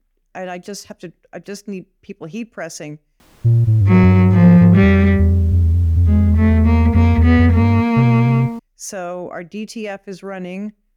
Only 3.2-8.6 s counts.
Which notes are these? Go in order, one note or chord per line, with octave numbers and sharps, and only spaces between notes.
A#2
A2
G2
G#2 F#3
F#2
G2
G#2 F3
G#2
G3
E2
F2
E2
F2
E2
F2
E2
F2
E2
F2
E2 G#3
F2
E2
F2 A3
E2
A#3
F2 A#3
E2
B3
F2
A#3
G2
C3
B2
C3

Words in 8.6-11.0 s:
so our DTF is running.